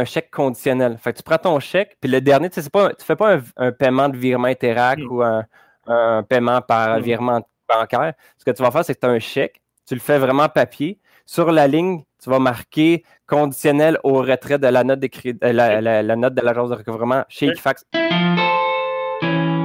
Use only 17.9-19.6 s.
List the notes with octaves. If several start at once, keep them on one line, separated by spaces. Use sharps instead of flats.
E4
F3 F4
A4 C5
E3 C#4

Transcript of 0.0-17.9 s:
chèque conditionnel. Fait que tu prends ton chèque, puis le dernier, tu tu fais pas un, paiement de virement Interac mm. ou un, paiement par mm. virement bancaire. Ce que tu vas faire, c'est que tu as un chèque, tu le fais vraiment papier. Sur la ligne, tu vas marquer conditionnel au retrait de la note de euh, la, note de l'agence de recouvrement chez Equifax